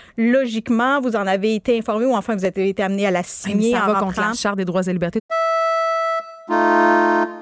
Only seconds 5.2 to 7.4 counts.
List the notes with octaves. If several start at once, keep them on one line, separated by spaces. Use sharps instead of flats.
E5
A3 D#4 F4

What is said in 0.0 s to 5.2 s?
logiquement, vous en avez été informé ou enfin, vous avez été amené à la signer. Ça va contre la Charte des droits et libertés.